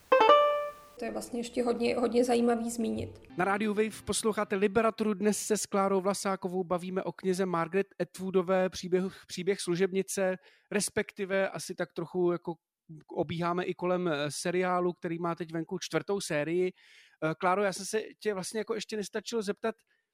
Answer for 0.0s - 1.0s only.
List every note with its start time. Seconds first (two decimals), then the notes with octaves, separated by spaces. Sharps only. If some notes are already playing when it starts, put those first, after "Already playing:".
0.12 C5
0.20 A4
0.29 D5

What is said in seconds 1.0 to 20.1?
To je vlastně ještě hodně, hodně zajímavý zmínit. Na rádiu Wave posloucháte Liberaturu. Dnes se s Klárou Vlasákovou bavíme o knize Margaret Atwoodové příběh, příběh služebnice, respektive asi tak trochu jako obíháme i kolem eh, seriálu, který má teď venku čtvrtou sérii. Eh, Kláro, já jsem se tě vlastně jako ještě nestačil zeptat,